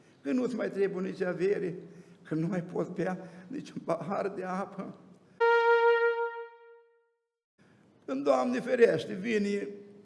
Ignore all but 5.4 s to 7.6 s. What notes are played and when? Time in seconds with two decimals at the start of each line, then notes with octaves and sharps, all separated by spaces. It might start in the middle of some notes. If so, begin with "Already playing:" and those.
Already playing: A#4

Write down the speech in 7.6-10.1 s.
Când, Doamne ferește, vine,